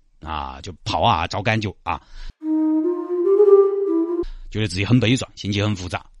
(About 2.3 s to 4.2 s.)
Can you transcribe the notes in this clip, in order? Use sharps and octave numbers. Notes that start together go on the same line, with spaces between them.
D#4
F4
G4
G#4
G4
E4
F4